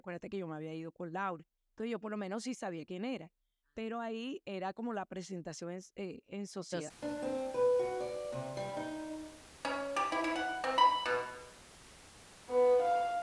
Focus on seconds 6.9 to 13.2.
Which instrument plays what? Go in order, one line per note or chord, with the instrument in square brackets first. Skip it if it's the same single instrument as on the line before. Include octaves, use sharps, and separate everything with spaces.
[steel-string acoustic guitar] D4
C4
B4
F#4
D5
C3
G3
D#4
[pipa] C#4
G4
E4
E4
F#5
C4
B5
B2
[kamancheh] B3
F5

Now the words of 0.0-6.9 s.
Acuérdate que yo me había ido con Laura. Entonces yo por lo menos sí sabía quién era. Pero ahí era como la presentación en, eh, en sociedad.